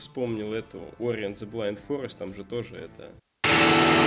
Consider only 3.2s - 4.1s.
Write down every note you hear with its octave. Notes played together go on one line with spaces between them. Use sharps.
E2 D3